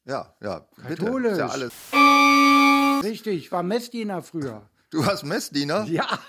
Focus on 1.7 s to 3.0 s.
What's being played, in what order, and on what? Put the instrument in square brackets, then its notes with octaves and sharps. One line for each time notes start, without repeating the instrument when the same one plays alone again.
[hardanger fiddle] C#4 D6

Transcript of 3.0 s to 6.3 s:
richtig. War Messdiener früher. Du warst Messdiener? Ja.